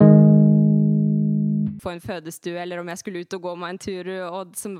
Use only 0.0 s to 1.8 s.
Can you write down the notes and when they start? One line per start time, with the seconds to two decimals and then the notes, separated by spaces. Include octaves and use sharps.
0.01 D#3 G#3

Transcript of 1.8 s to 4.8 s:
få en fødestue, eller om jeg skulle ut og gå meg en tur, og, som